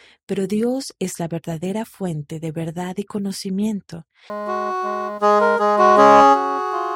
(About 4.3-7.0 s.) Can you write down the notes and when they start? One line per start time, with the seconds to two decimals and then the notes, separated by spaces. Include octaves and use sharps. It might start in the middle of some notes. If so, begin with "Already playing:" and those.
Already playing: G#3
4.47 F#4
4.84 G#3
5.21 G#3 G#4
5.41 A#4
5.59 G#3 G#4
5.78 F#4
5.97 C#4 G#4
6.35 F#4
6.72 F4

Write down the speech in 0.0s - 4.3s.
pero Dios es la verdadera fuente de verdad y conocimiento,